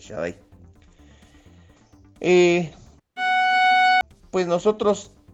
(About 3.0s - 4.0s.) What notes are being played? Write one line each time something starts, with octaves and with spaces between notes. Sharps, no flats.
F#5